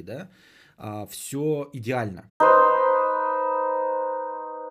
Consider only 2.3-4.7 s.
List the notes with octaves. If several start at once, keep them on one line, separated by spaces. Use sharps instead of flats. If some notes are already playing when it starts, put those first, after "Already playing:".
D#4 B4 C5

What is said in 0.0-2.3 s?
да, а, все идеально.